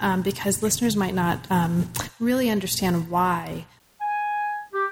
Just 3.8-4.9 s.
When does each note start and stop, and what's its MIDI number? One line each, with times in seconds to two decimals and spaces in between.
4.00 4.61 80
4.73 4.85 67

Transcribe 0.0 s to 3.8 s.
Um, because listeners might not um, really understand why.